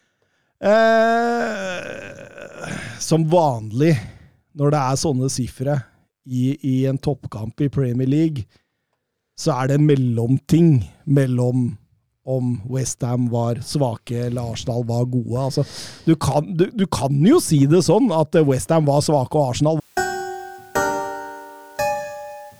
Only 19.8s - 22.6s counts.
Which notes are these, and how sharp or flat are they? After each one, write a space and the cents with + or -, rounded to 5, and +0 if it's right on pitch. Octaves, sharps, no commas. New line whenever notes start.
F#4 +0 G5 +0
D4 +0 G4 +0 A#4 -15
D5 +0 G#5 +0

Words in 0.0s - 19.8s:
Eh, som vanlig når det er sånne sifre i, i en toppkamp i Premier League, så er det en mellomting mellom om Westham var svake eller Arsenal var gode. Altså, du, kan, du, du kan jo si det sånn at Westham var svake og Arsenal